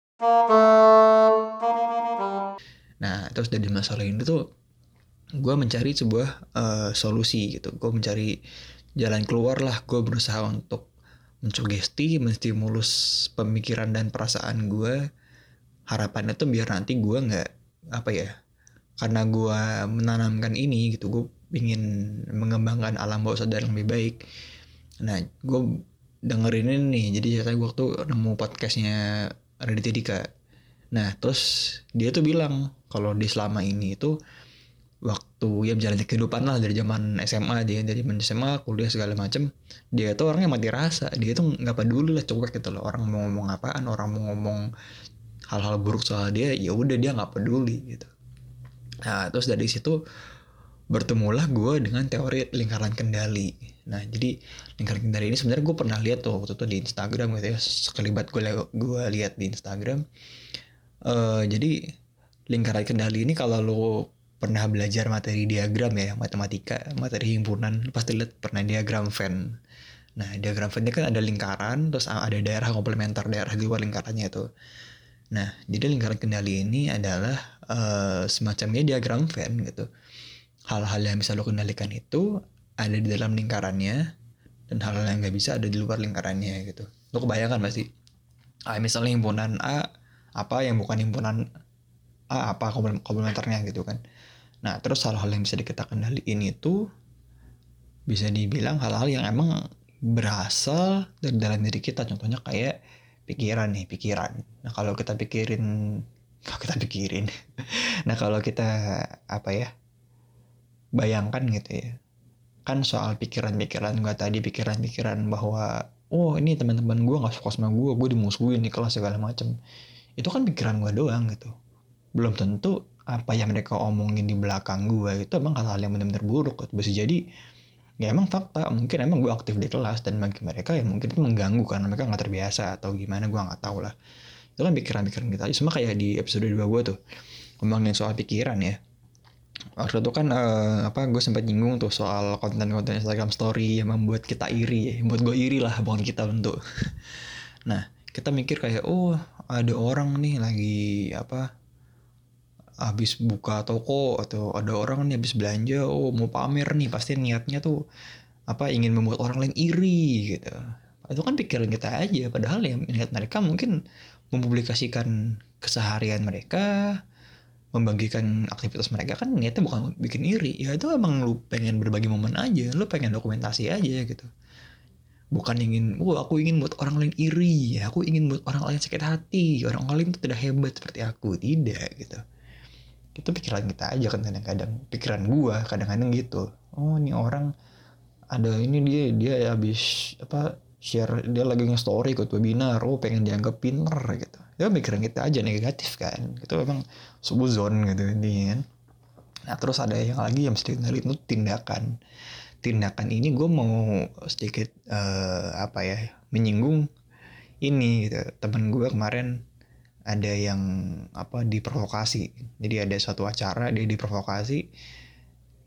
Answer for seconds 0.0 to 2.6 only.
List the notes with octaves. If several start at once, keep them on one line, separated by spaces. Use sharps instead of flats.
A#3
A3
A#3
A#3
A#3
A#3
G3